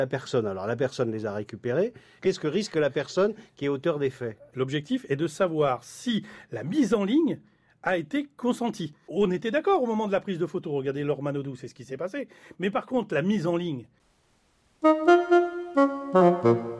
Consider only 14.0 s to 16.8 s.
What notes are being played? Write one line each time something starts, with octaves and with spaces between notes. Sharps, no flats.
D#4
F4
F4
C#4
F#3
F3
A#2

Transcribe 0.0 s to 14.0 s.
la personne. Alors la personne les a récupérées. Qu'est-ce que risque la personne qui est auteur des faits? L'objectif est de savoir si la mise en ligne a été consentie. On était d'accord au moment de la prise de photo. Regardez Laure Manodou, c'est ce qui s'est passé. Mais par contre, la mise en ligne,